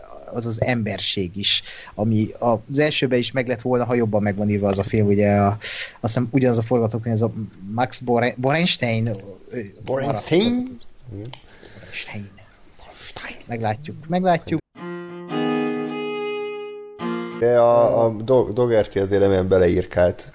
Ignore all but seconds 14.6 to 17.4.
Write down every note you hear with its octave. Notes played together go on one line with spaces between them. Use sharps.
F3
D#3 B3 G#4
G#4
F3 A#3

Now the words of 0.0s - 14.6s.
az az emberség is, ami az elsőben is meg lett volna, ha jobban meg van írva az a film, ugye a, azt hiszem ugyanaz a forgatókönyv, ez a Max Bore- Borenstein Borenstein? Borenstein. Meglátjuk, meglátjuk.